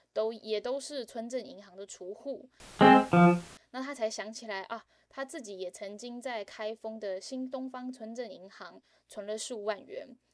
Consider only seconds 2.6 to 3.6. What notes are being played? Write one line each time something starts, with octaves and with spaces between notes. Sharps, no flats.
G#3 C4
F3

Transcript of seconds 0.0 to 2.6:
都也都是村镇银行的储户。